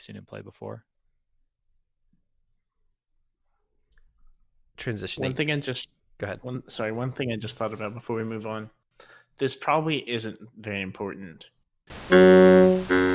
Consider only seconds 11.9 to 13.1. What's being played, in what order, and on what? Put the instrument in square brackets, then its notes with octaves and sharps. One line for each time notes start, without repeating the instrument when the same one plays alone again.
[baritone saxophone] F#2 [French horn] F#3
[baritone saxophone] F#2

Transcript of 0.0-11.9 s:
seen him play before. transitioning. One thing I just go ahead. One sorry, one thing I just thought about before we move on. This probably isn't very important,